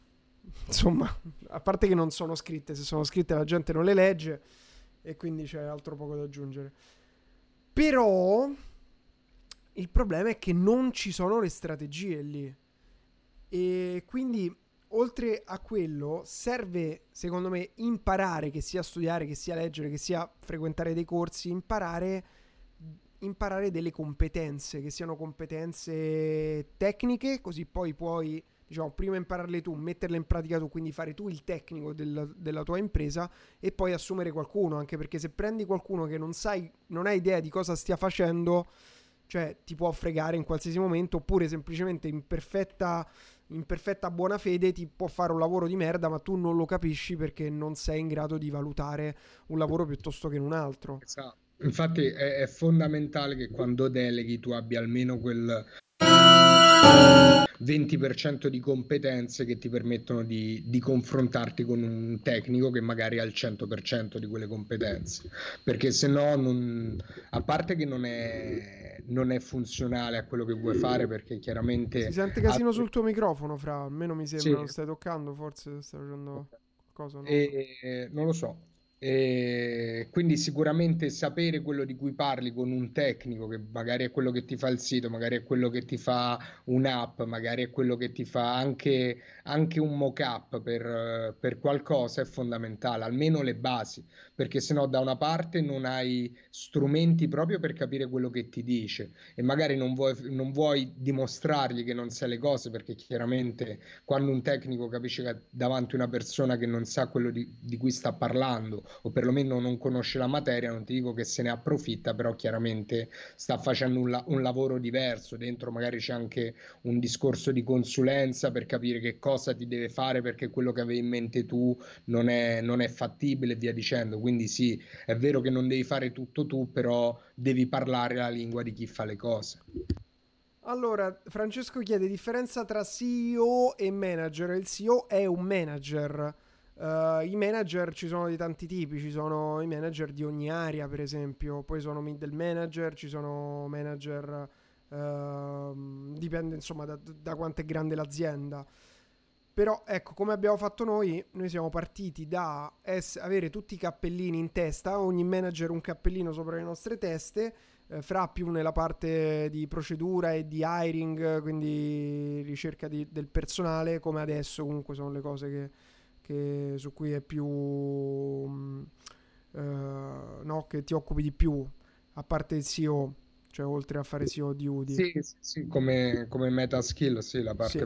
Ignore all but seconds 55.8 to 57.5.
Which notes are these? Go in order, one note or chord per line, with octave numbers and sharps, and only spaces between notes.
C3 F3 E4 F6 F#6
F2 C3 D#3 C#4 D4